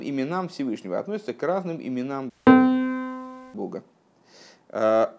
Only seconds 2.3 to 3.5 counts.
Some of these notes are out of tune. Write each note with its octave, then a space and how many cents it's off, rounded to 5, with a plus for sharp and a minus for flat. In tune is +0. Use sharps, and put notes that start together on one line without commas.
C4 -30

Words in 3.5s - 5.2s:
Бога. Э,